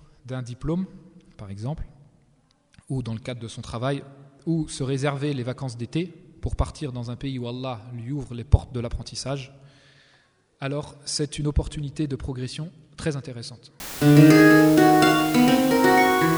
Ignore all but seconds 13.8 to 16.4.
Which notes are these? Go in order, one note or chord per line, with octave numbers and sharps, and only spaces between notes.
D3
D#3
G#4
A4
F#4
F5
B3
C4
A#4
F#4
C#6
E3